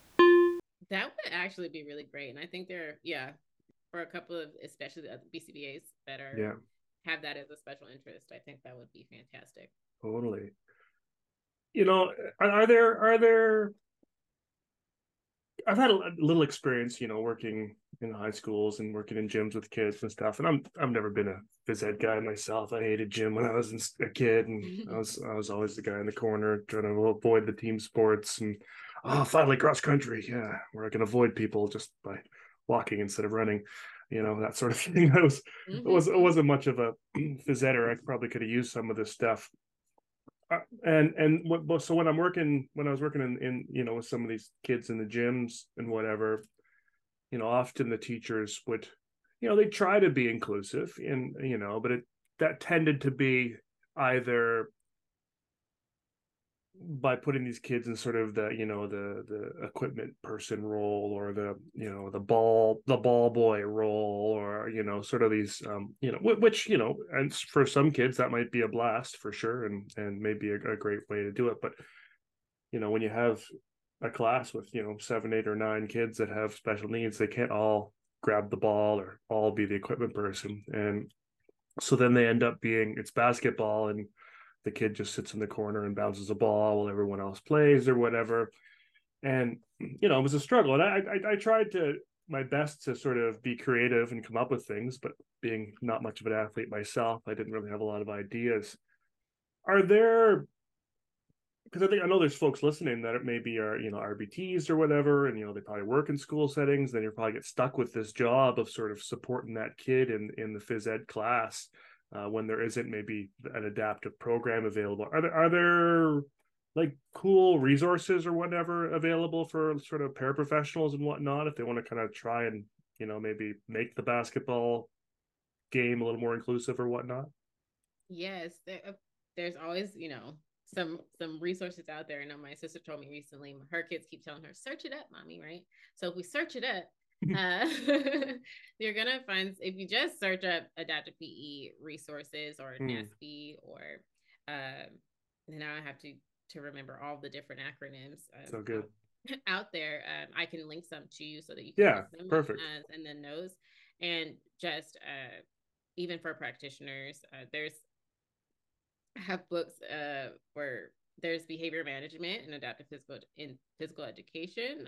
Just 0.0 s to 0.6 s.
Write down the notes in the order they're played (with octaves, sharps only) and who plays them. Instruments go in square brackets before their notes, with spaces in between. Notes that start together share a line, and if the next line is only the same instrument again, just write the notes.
[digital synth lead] F4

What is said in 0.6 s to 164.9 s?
that would actually be really great. And I think there, yeah, for a couple of, especially the BCBAs that are, yeah. have that as a special interest, I think that would be fantastic. Totally. You know, are, are there, are there, I've had a little experience, you know, working in high schools and working in gyms with kids and stuff. And I'm I've never been a phys ed guy myself. I hated gym when I was a kid, and I was I was always the guy in the corner trying to avoid the team sports. And oh, finally cross country. Yeah, where I can avoid people just by walking instead of running. You know that sort of thing. I was mm-hmm. it was it wasn't much of a phys ed, I probably could have used some of this stuff. And and what so when I'm working when I was working in, in you know with some of these kids in the gyms and whatever, you know, often the teachers would, you know, they try to be inclusive and you know, but it that tended to be either by putting these kids in sort of the you know the the equipment person role or the you know the ball the ball boy role or you know sort of these um you know which you know and for some kids that might be a blast for sure and and maybe a, a great way to do it but you know when you have a class with you know seven eight or nine kids that have special needs they can't all grab the ball or all be the equipment person. And so then they end up being it's basketball and the kid just sits in the corner and bounces a ball while everyone else plays or whatever. And you know, it was a struggle. And I, I, I tried to my best to sort of be creative and come up with things, but being not much of an athlete myself, I didn't really have a lot of ideas. Are there because I think I know there's folks listening that maybe are you know RBTs or whatever, and you know they probably work in school settings. Then you probably get stuck with this job of sort of supporting that kid in in the phys ed class uh, when there isn't maybe an adaptive program available. Are there are there like cool resources or whatever available for sort of paraprofessionals and whatnot if they want to kind of try and you know maybe make the basketball game a little more inclusive or whatnot? Yes, there, uh, there's always you know some some resources out there. I know my sister told me recently her kids keep telling her search it up, mommy. Right? So if we search it up, uh, you're gonna find if you just search up adaptive PE resources or mm. NASP or um, now I have to to remember all the different acronyms. Um, so good out, there. Um, I can link some to you so that you can yeah perfect and, and then those and just uh, even for practitioners, uh, there's I have books uh, where there's behavior management and adaptive physical in physical education.